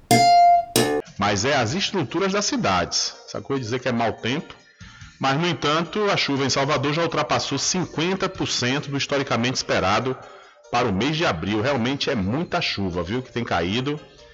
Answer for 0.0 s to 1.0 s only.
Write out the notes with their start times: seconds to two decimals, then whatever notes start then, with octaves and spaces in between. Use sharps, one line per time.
0.11 F5
0.76 D2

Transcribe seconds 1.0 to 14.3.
Mas é as estruturas das cidades. Essa coisa de dizer que é mau tempo. Mas, no entanto, a chuva em Salvador já ultrapassou 50% do historicamente esperado para o mês de abril. Realmente é muita chuva, viu, que tem caído.